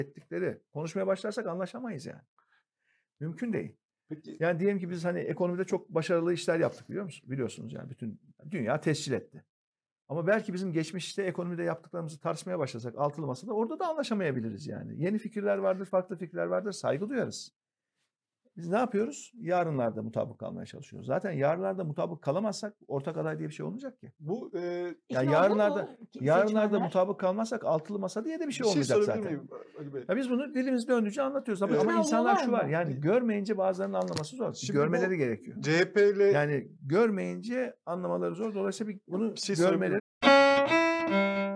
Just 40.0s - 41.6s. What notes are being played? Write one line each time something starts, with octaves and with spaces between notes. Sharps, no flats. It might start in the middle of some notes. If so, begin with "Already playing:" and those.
C#4
E4
G3